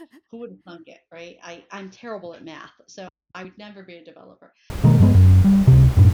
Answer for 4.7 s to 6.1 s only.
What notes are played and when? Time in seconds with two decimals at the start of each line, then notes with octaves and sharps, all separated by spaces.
4.84 B2 D#3 G#3 A#3
4.99 G2 F3 G#3 B3
5.14 F#2
5.44 G3
5.67 C#2 C3
5.97 F#2 A2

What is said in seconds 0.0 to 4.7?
Who would have thunk it, right? I I'm terrible at math, so I would never be a developer.